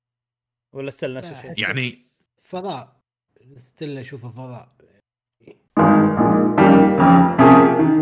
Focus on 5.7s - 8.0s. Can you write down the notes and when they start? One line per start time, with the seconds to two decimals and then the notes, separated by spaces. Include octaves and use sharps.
5.77 G#1 G2 D#3 G#3
6.17 A#1 A#2 G#3 D#4
6.57 F2 C#3 G3 A#3 D#4
6.98 F1 F2 C#3
7.38 C3 F3 A#3 C#4 G#4
7.79 D#3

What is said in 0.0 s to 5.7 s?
ولا still نفس الشيء؟ يعني فضاء. still أشوفه فضاء.